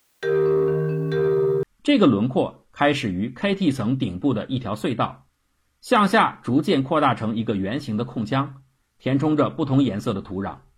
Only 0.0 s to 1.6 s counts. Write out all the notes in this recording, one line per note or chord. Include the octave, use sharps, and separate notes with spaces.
D#3 G4 A#4
C#4
D#3
C#4
C#3 G4 A#4
C#3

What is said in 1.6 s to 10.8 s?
这个轮廓开始于 KT 层顶部的一条隧道，向下逐渐扩大成一个圆形的空腔，填充着不同颜色的土壤。